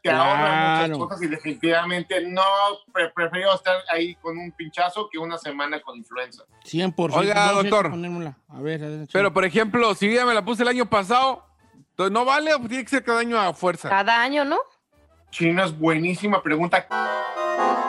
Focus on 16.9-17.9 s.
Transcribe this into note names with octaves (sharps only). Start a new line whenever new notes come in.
A3 F#4 B4 E5 G5 B5
C5 D#5 F5
F5
F4 D#5 D#6
A3 B3 C4 F4 F#4 G#4
A4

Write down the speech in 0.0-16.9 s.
Te ahorra Claro. muchas cosas y definitivamente no pre- prefiero estar ahí con un pinchazo que una semana con influenza. 100%. Oiga, No, doctor. A ver, adelante. Pero, por ejemplo, si yo ya me la puse el año pasado, no vale o tiene que ser cada año a fuerza. Cada año, ¿no? Chino, es buenísima pregunta.